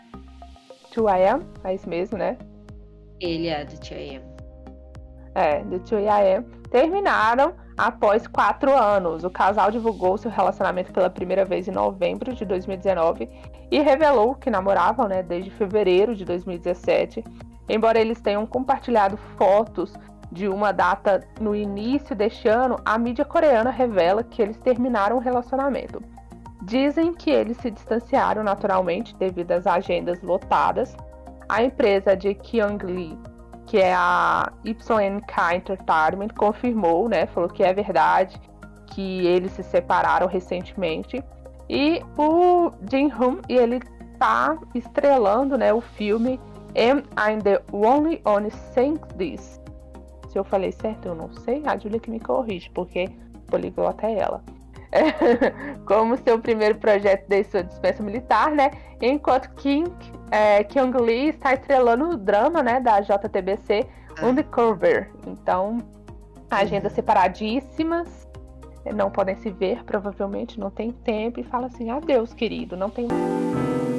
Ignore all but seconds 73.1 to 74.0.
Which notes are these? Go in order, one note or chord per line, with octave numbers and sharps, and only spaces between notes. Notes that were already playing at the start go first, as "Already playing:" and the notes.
Already playing: F3 B3 D4 G4
C3 D#3 B3